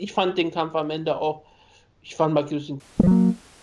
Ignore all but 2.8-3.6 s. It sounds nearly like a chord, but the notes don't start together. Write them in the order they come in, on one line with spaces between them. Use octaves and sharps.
G#3 F3 F#3 A#3